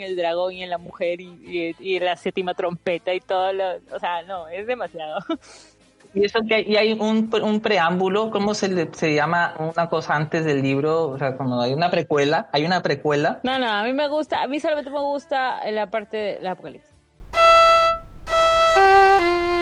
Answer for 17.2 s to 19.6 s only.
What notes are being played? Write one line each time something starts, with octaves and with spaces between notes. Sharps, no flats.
E5
E5
G4
F4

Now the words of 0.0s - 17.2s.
el dragón y en la mujer y, y, y la séptima trompeta y todo lo. O sea, no, es demasiado. Y eso que hay, y hay un, un preámbulo, ¿cómo se, le, se llama una cosa antes del libro? O sea, como hay una precuela, hay una precuela. No, no, a mí me gusta, a mí solamente me gusta la parte del apocalipsis.